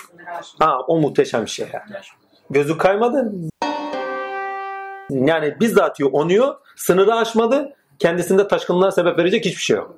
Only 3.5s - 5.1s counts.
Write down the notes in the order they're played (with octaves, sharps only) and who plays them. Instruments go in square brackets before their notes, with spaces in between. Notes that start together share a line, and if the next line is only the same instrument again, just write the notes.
[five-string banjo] D4 F#4 A#5
[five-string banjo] C4 [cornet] G4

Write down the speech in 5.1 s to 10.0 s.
Yani bizzat onuyor. Sınırı aşmadı. Kendisinde taşkınlığa sebep verecek hiçbir şey yok.